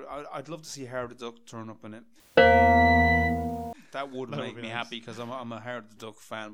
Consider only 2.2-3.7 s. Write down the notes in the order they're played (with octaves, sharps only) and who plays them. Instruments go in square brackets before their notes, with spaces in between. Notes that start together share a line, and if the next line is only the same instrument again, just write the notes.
[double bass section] E2 B3 [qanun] A#3 [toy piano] C5 [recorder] B6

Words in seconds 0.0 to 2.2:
I, I'd love to see Howard the Duck turn up in it.